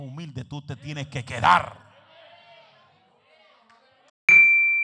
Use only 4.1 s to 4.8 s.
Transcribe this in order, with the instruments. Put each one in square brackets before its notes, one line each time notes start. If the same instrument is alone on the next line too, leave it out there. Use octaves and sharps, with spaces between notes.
[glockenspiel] D7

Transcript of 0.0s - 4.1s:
humilde tú te tienes que quedar.